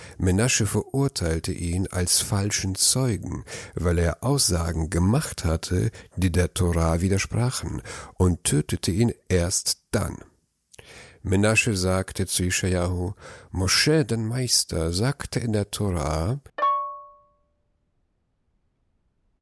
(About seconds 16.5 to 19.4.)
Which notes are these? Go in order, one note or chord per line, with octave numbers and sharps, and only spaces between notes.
D5 C#6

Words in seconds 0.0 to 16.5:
Menasche verurteilte ihn als falschen Zeugen, weil er Aussagen gemacht hatte, die der Torah widersprachen, und tötete ihn erst dann. Menasche sagte zu Ishayahu, Mosche, den Meister, sagte in der Torah,